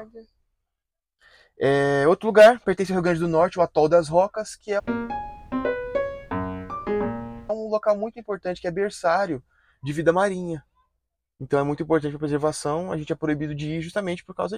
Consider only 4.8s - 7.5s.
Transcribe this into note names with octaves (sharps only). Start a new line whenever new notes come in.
A#3
G#5
C4
B4
C#5
F#2
D6
G#3
A#2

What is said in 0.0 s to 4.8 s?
verdade. É, outro lugar, pertence ao Rio Grande do Norte, o Atol das Rocas, que é